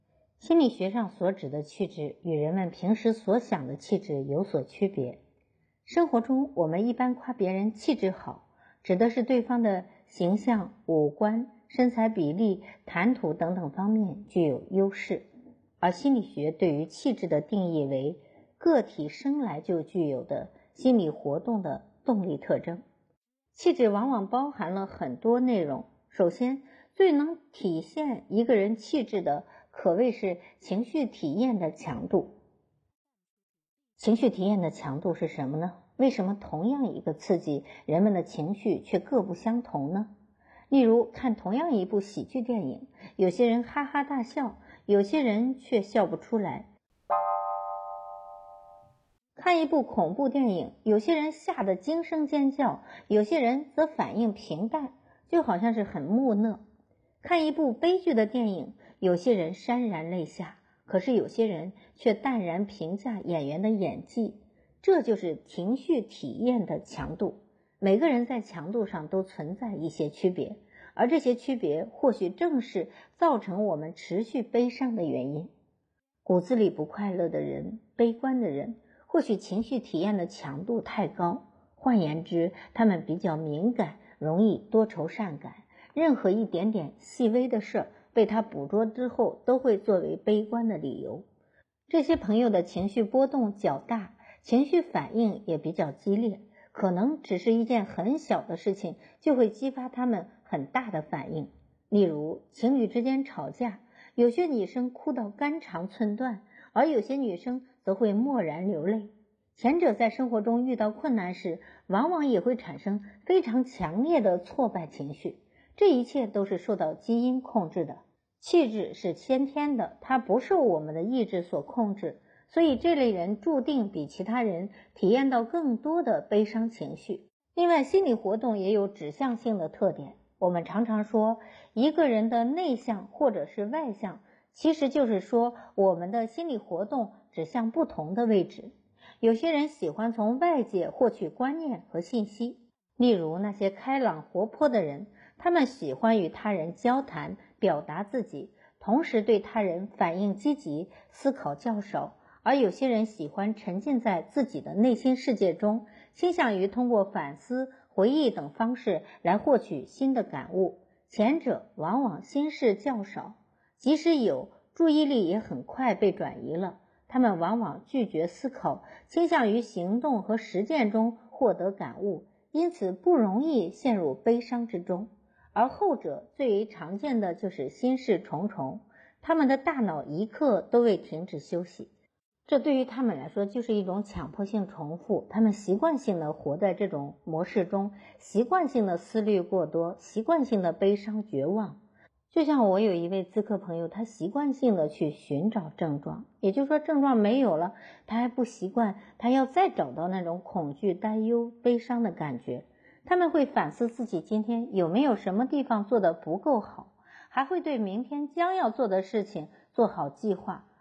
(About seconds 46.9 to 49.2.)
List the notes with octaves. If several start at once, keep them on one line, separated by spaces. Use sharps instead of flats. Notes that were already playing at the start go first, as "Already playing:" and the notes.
D5 F5 G5 A5 C6 D#6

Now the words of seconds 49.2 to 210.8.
看一部恐怖电影，有些人吓得惊声尖叫，有些人则反应平淡，就好像是很木讷；看一部悲剧的电影，有些人潸然泪下，可是有些人却淡然评价演员的演技。这就是情绪体验的强度。每个人在强度上都存在一些区别。而这些区别，或许正是造成我们持续悲伤的原因。骨子里不快乐的人、悲观的人，或许情绪体验的强度太高。换言之，他们比较敏感，容易多愁善感。任何一点点细微的事儿被他捕捉之后，都会作为悲观的理由。这些朋友的情绪波动较大，情绪反应也比较激烈。可能只是一件很小的事情，就会激发他们很大的反应。例如，情侣之间吵架，有些女生哭到肝肠寸断，而有些女生则会默然流泪。前者在生活中遇到困难时，往往也会产生非常强烈的挫败情绪。这一切都是受到基因控制的。气质是先天的，它不受我们的意志所控制。所以这类人注定比其他人体验到更多的悲伤情绪。另外，心理活动也有指向性的特点。我们常常说一个人的内向或者是外向，其实就是说我们的心理活动指向不同的位置。有些人喜欢从外界获取观念和信息，例如那些开朗活泼的人，他们喜欢与他人交谈，表达自己，同时对他人反应积极，思考较少。而有些人喜欢沉浸在自己的内心世界中，倾向于通过反思、回忆等方式来获取新的感悟。前者往往心事较少，即使有，注意力也很快被转移了。他们往往拒绝思考，倾向于行动和实践中获得感悟，因此不容易陷入悲伤之中。而后者最为常见的就是心事重重，他们的大脑一刻都未停止休息。这对于他们来说就是一种强迫性重复，他们习惯性的活在这种模式中，习惯性的思虑过多，习惯性的悲伤绝望。就像我有一位咨客朋友，他习惯性的去寻找症状，也就是说症状没有了，他还不习惯，他要再找到那种恐惧、担忧、悲伤的感觉。他们会反思自己今天有没有什么地方做的不够好，还会对明天将要做的事情做好计划。